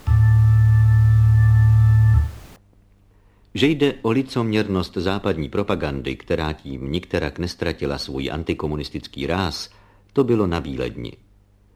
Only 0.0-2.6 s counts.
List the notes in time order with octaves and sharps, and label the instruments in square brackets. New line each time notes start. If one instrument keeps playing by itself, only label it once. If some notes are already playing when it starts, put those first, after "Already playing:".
[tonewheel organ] D2 A2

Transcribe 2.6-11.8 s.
Že jde o licoměrnost západní propagandy, která tím nikterak nestratila svůj antikomunistický ráz, to bylo na výledni.